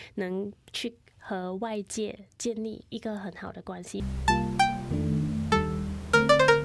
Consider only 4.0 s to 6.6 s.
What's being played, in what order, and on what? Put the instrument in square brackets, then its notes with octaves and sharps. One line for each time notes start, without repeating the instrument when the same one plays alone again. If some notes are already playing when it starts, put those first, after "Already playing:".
Already playing: [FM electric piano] C2 C3 G3
[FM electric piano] C3 G3 A#3 F4 [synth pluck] A5
[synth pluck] G5
[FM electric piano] F2 D#3 A3 D4
[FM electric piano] D#2 D#3 G3 [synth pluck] A4
[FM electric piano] D3 A3 C4 [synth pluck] A#4
[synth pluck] D5
C5
A#4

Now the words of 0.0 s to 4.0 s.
能去和外界建立一个很好的关系。